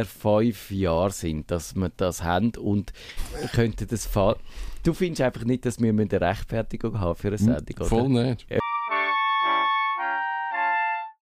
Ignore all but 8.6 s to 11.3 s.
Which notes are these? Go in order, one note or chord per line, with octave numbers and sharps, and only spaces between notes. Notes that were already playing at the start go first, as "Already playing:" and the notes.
Already playing: A#5 D6
A3 D4 G4 A5 C#6
G3 C#4 E4
C#4 F4 G5 A#5
C#4 F4 F5 A5